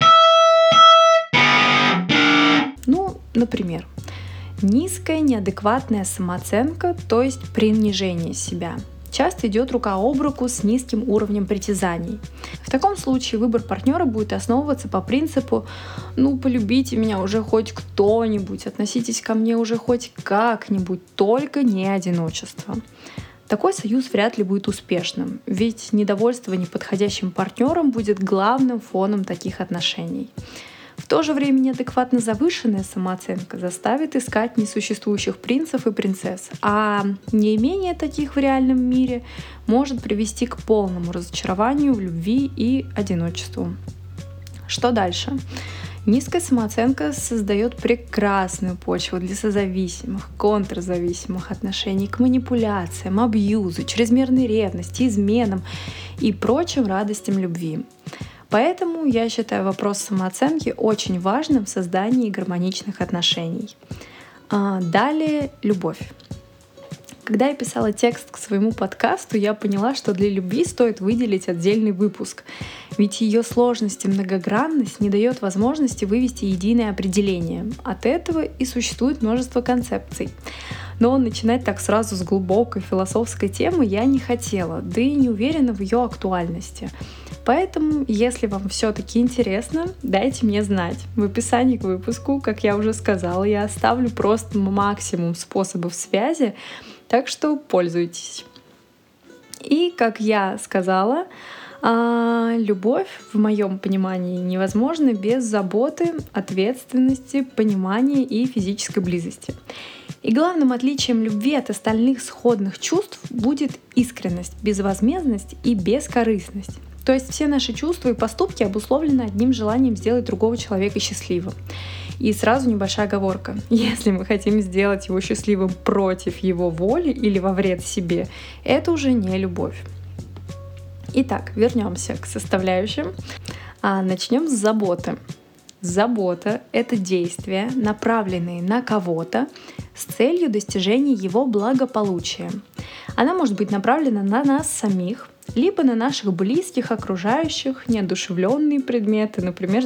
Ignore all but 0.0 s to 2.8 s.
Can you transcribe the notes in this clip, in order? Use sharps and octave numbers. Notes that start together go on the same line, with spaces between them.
E5
E5
G3 B3
D4 A#4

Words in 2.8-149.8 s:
Ну, например, низкая, неадекватная самооценка, то есть принижение себя– часто идет рука об руку с низким уровнем притязаний. В таком случае выбор партнера будет основываться по принципу «ну, полюбите меня уже хоть кто-нибудь, относитесь ко мне уже хоть как-нибудь, только не одиночество». Такой союз вряд ли будет успешным, ведь недовольство неподходящим партнером будет главным фоном таких отношений. В то же время неадекватно завышенная самооценка заставит искать несуществующих принцев и принцесс, а неимение таких в реальном мире может привести к полному разочарованию в любви и одиночеству. Что дальше? Низкая самооценка создает прекрасную почву для созависимых, контрзависимых отношений, к манипуляциям, абьюзу, чрезмерной ревности, изменам и прочим радостям любви. Поэтому я считаю вопрос самооценки очень важным в создании гармоничных отношений. А, далее любовь. Когда я писала текст к своему подкасту, я поняла, что для любви стоит выделить отдельный выпуск, ведь ее сложность и многогранность не дает возможности вывести единое определение. От этого и существует множество концепций. Но начинать так сразу с глубокой философской темы я не хотела, да и не уверена в ее актуальности. Поэтому, если вам все-таки интересно, дайте мне знать. В описании к выпуску, как я уже сказала, я оставлю просто максимум способов связи, так что пользуйтесь. И, как я сказала, а, любовь, в моем понимании, невозможна без заботы, ответственности, понимания и физической близости. И главным отличием любви от остальных сходных чувств будет искренность, безвозмездность и бескорыстность. То есть все наши чувства и поступки обусловлены одним желанием сделать другого человека счастливым. И сразу небольшая оговорка. Если мы хотим сделать его счастливым против его воли или во вред себе, это уже не любовь. Итак, вернемся к составляющим. А начнем с заботы. Забота— это действия, направленные на кого-то с целью достижения его благополучия. Она может быть направлена на нас самих, либо на наших близких, окружающих, неодушевленные предметы, например,